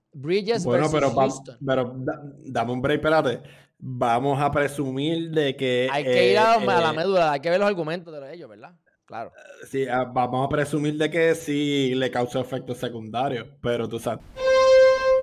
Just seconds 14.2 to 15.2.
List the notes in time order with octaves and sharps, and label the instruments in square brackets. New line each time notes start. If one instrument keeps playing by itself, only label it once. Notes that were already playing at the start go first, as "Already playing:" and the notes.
[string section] C5